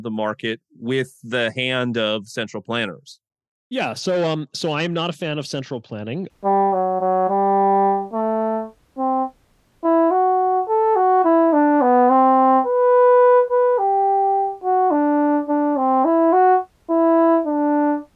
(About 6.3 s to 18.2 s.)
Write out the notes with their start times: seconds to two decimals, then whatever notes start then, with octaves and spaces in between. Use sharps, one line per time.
6.45 G3
6.73 F#3
7.01 F#3
7.29 G3
8.14 A3
8.98 C4
9.84 E4
10.11 F#4
10.68 A4
10.96 F#4
11.25 E4
11.53 D4
11.82 B3
12.10 C4
12.66 B4
13.50 B4
13.78 G4
14.64 F#4
14.91 D4
15.49 D4
15.77 C4
16.05 E4
16.33 F#4
16.90 E4
17.47 D4